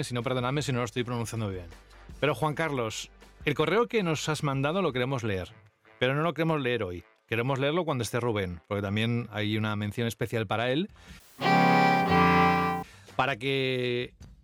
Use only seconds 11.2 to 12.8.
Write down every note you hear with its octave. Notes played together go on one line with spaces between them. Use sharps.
C#3 F3 G#3 B3 G4
F2 D3 G3 G4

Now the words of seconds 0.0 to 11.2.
si no, perdonadme si no lo estoy pronunciando bien. Pero Juan Carlos, el correo que nos has mandado lo queremos leer, pero no lo queremos leer hoy. Queremos leerlo cuando esté Rubén, porque también hay una mención especial para él,